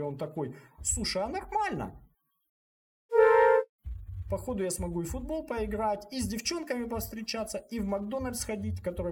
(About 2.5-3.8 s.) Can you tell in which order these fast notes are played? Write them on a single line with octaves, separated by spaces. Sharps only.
A#4 A4 C5